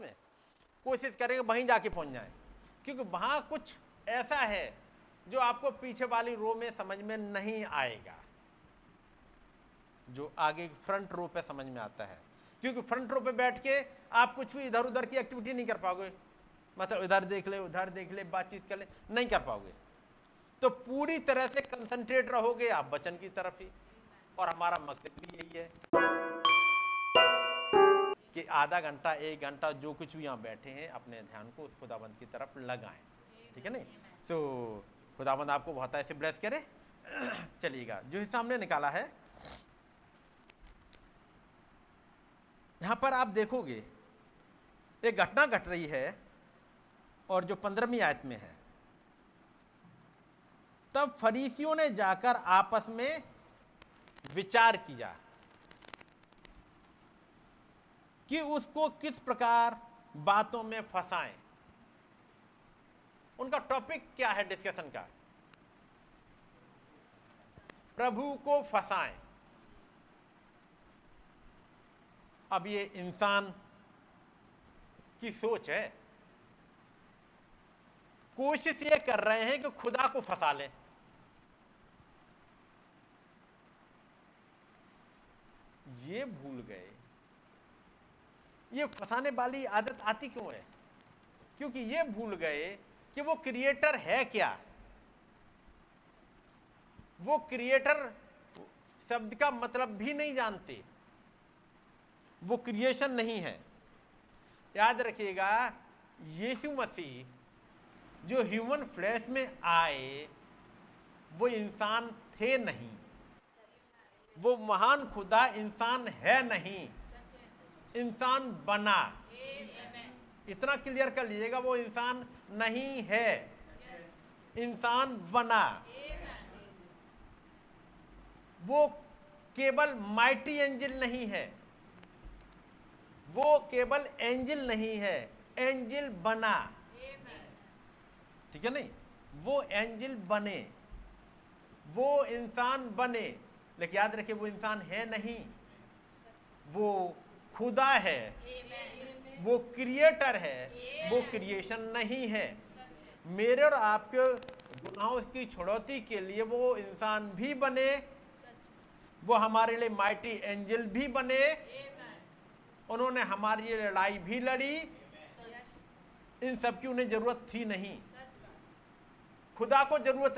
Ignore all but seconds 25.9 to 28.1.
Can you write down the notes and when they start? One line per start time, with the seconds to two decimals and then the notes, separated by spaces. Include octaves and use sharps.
25.93 E4 B4 C#5
26.45 C#6 D7
27.15 B4 E5 F#5 F7
27.73 G4 G#4